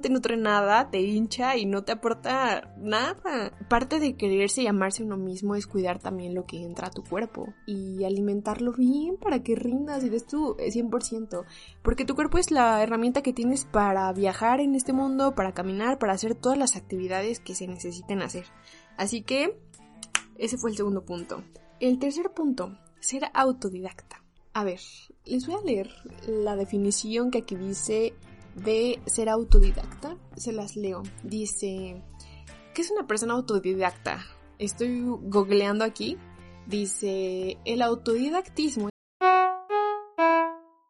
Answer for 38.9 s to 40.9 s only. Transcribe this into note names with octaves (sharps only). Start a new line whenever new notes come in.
F#4
G#4
E4